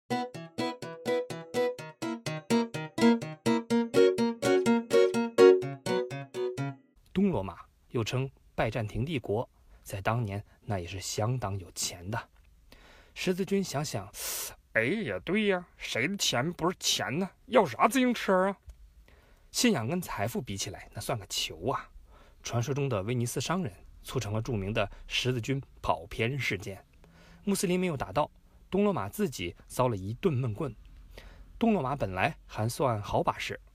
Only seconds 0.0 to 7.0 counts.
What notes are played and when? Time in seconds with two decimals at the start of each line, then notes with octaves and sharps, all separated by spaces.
0.10 B3 E4 B4
0.34 E3
0.58 B3 E4 B4
0.82 E3
1.06 B3 E4 B4
1.30 E3
1.54 B3 E4 B4
1.79 D#3
2.02 A#3 E4
2.26 D#3
2.50 A#3 E4
2.74 D#3
2.98 A#3 E4
3.22 D#3
3.46 A#3 E4
3.70 A#3
3.94 C#4 F#4 A#4 C#5
4.18 A#3
4.42 C#4 F#4 A#4 C#5
4.66 A#3
4.91 C#4 F#4 A#4 C#5
5.14 A#3
5.38 C#4 F#4 A#4 C#5
5.62 C#3
5.86 F#3 B3
6.11 C#3
6.34 F#3 B3
6.58 C#3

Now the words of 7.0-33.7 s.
东罗马又称拜占庭帝国，在当年那也是相当有钱的。十字军想想，哎呀，对呀，谁的钱不是钱呢？要啥自行车啊？信仰跟财富比起来，那算个球啊！传说中的威尼斯商人促成了著名的十字军跑偏事件，穆斯林没有打到，东罗马自己遭了一顿闷棍。东罗马本来还算好把式，